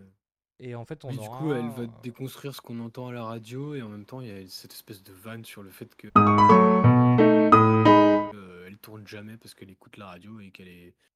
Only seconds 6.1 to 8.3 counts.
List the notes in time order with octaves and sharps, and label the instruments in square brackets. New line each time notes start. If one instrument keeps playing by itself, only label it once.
[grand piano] G#2 D#6
C#6
B5
F#3 A3 C#6
B2
A3 D#4
A2 D#6
G#3 D#4 B5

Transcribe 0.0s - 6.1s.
et en fait, on du coup, elle va déconstruire ce qu'on entend à la radio, et en même temps, il y a cette espèce de vanne sur le fait qu'elle